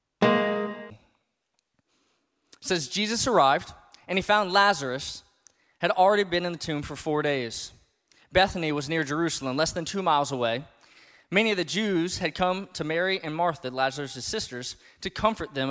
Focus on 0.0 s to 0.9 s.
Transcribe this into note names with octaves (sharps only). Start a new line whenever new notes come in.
G#3 A#3